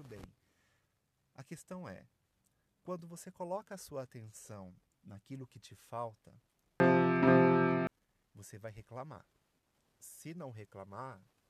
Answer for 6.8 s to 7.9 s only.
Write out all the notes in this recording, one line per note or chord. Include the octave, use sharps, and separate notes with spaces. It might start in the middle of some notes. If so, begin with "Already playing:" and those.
Already playing: C3 F3
C3 F3